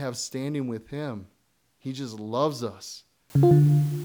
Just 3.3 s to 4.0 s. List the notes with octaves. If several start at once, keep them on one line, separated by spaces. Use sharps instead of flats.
C#3
F4
D3